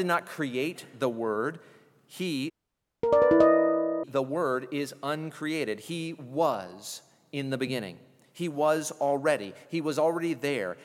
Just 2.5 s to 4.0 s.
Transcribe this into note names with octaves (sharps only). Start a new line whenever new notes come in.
A#4
D5
B4
E4
D#5